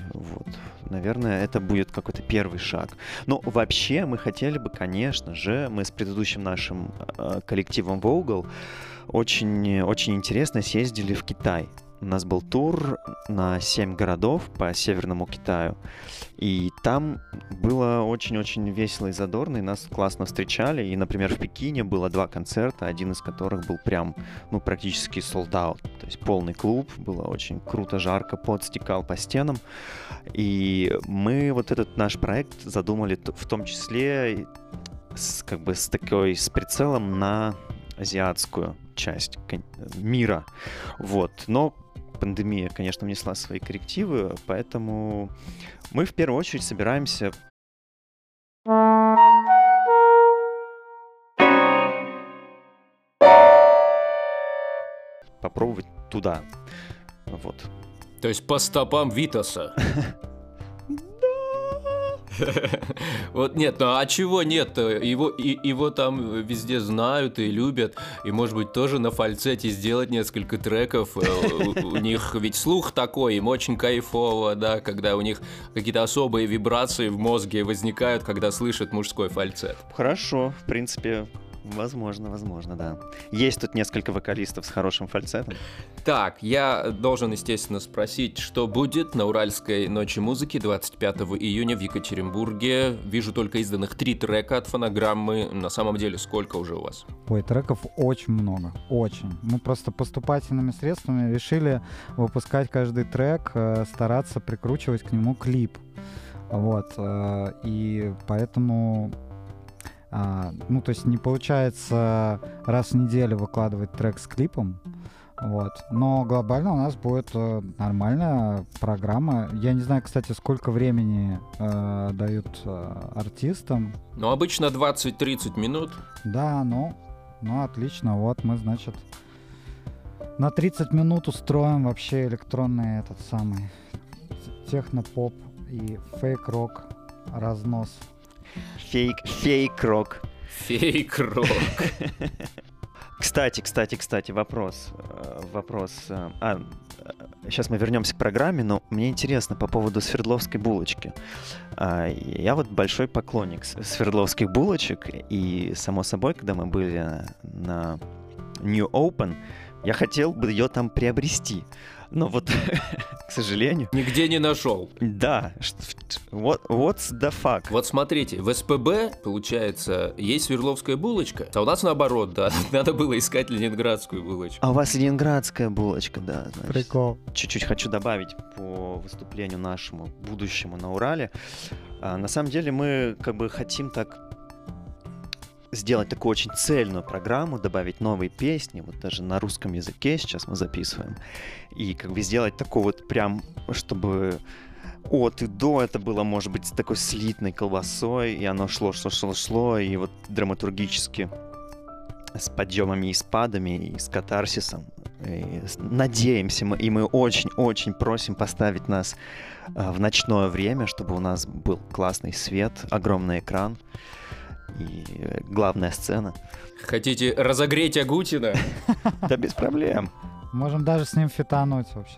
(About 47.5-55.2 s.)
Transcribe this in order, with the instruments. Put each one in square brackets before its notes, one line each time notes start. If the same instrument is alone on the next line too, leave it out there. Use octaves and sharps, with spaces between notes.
[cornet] A3
A#5
F#5
A#4
[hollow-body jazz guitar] C2 C#4 B5 [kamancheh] C4 [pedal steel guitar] D#4 C#5 [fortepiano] F#4 D5
[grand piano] C#5 D5 E5 F#5 A#5